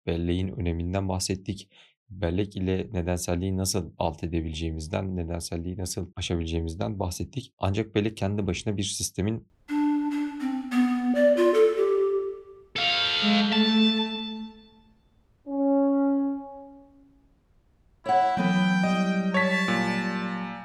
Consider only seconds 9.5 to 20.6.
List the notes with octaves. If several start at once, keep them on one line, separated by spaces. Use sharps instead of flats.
D4
D4
C4
B3
D5
F4
A4
G4
A4 F5
G#3
A3 A5
C#4
E4 C#5 F#5
E3 F#3 B3 B4 G5
G3 D#5
C#5 A5 B6
A#2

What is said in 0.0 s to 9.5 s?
Belleğin öneminden bahsettik. Bellek ile nedenselliği nasıl alt edebileceğimizden, nedenselliği nasıl aşabileceğimizden bahsettik. Ancak bellek kendi başına bir sistemin